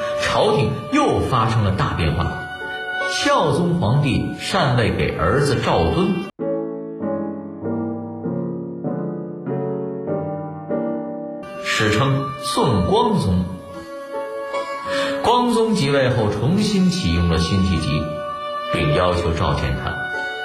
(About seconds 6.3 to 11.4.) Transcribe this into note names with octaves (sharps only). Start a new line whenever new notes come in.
E3 A3 C#4
G2 E3 G#3 C#4
G#2 E3 G3 A#3
C#3 F3 A#3
D3 F3 G#3 B3
C#3 F#3 A3
G2 D#3 G3
E3 G3 A#3 D4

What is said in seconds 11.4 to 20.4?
史称宋光宗。光宗即位后，重新启用了辛弃疾，并要求召见他。